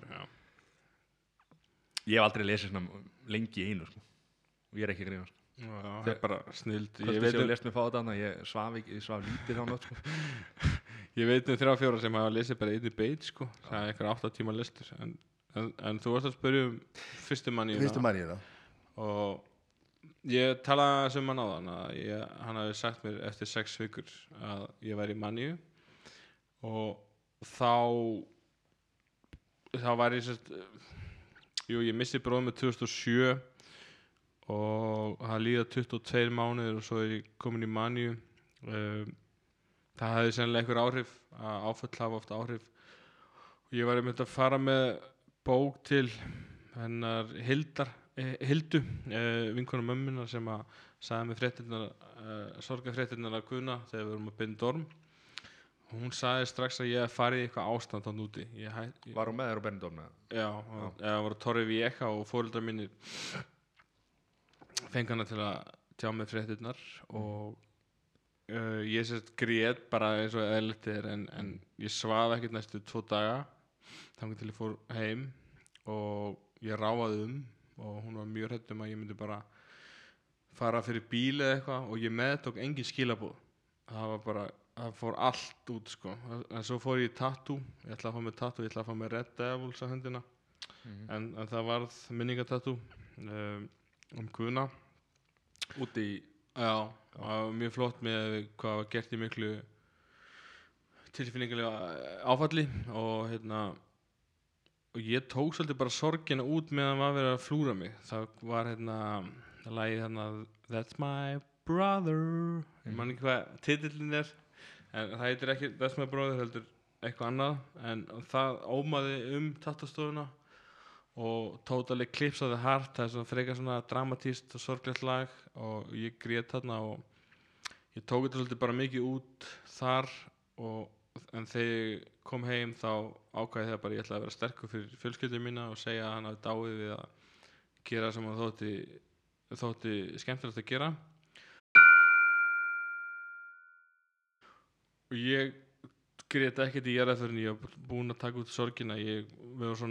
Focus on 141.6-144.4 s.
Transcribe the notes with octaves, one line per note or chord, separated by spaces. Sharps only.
F6 F#6 D7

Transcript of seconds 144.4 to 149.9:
Og ég grét ekkert í jarðaförinu ég var búinn að taka út sorgina ég, við varum svo